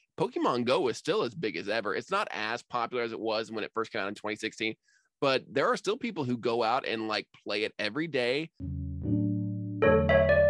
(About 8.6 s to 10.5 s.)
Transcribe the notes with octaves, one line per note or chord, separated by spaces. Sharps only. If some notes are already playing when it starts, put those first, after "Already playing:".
Already playing: E2 C#3 F#3 C#4
A2 F#3 A3 D4
E2 D3 F#3 A3 A4 C#5
C#5 E5
D5